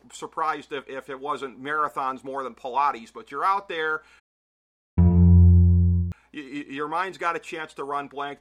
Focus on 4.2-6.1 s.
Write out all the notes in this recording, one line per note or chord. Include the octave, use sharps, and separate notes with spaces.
F2